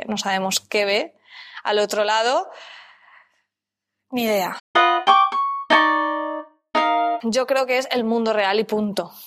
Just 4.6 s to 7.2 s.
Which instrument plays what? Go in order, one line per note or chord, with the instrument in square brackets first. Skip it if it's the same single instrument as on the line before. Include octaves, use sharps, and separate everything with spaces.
[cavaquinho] F4 B4 D#5 F#5
G5 C#6 D6
C#6
D#4 D5 G#5 C#6
D#4 A#4 F5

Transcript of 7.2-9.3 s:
Yo creo que es el mundo real y punto.